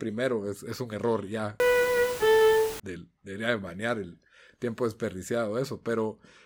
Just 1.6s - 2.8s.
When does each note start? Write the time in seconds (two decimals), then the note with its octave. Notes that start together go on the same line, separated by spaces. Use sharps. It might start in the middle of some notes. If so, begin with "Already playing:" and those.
Already playing: B4
2.21 A4